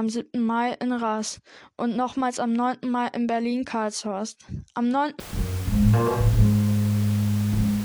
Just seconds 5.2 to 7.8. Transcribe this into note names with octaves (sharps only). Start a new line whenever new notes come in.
F#2
G#2
A2
A#2
B2
A2
G#2
G#2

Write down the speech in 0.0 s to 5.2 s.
am 7. Mai in Ras und nochmals am 9. Mai in Berlin-Karlshorst. Am 9.